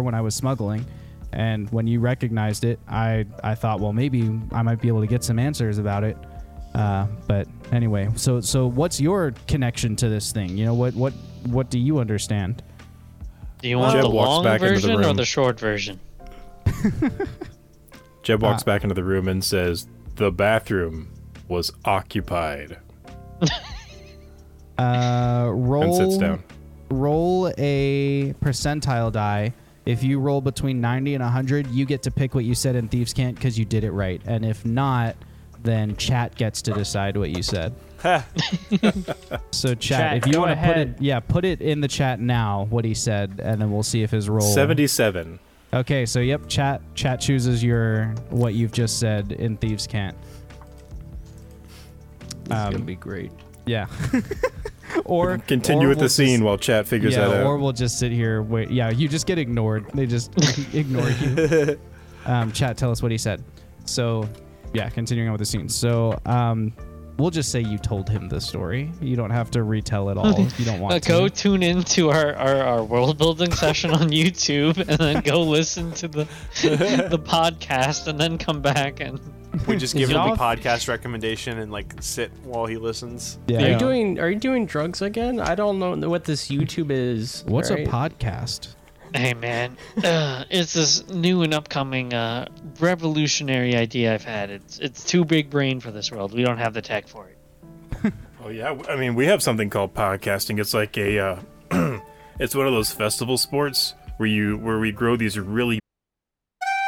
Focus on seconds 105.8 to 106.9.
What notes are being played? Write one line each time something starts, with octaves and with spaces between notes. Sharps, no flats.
F#5
G5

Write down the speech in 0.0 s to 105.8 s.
when I was smuggling, and when you recognized it, I I thought well maybe I might be able to get some answers about it. Uh, but anyway, so so what's your connection to this thing? You know what what what do you understand? Do you want Jeb the long back into the version or the short version? Jeb walks Uh, back into the room and says, "The bathroom was occupied," Uh, roll and sits down. roll a percentile die. If you roll between 90 and 100, you get to pick what you said in Thieves' Cant because you did it right. And if not, then chat gets to decide what you said. so chat, Chat, if you want to put it, yeah, put it in the chat now what he said, and then we'll see if his role Seventy-seven. Okay, so yep, chat chat chooses your what you've just said in Thieves' Cant. It's gonna Um, be great. Yeah. or Continue or with we'll the scene just- while chat figures yeah, that out. or we'll just sit here. Wait, yeah, you just get ignored. They just ignore you. Um, chat, tell us what he said. So, yeah, continuing on with the scene. So, um, we'll just say you told him the story. You don't have to retell it all if you don't want Uh, to. go tune into our, our, our world building session on YouTube and then go listen to the the podcast and then come back and We just give him y'all- a podcast recommendation and like sit while he listens. Yeah. Are you doing Are you doing drugs again? I don't know what this YouTube is. What's right? a podcast? Hey man, uh, it's this new and upcoming uh, revolutionary idea I've had. It's it's too big brain for this world. We don't have the tech for it. Oh yeah, I mean we have something called podcasting. It's like a, uh, it's one of those festival sports where you where we grow these really